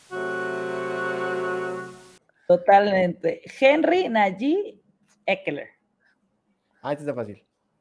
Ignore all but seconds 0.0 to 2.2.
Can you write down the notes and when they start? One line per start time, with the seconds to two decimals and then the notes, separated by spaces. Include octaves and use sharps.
0.12 C3 F#3 A3 F#4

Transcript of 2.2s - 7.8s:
Totalmente. Henry Najee Eckler. Ah, este está fácil.